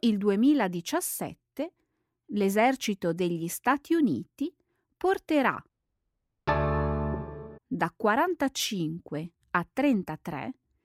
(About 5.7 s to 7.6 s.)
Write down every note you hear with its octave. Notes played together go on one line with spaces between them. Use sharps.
D2 A3 G#4 A4 D5 A5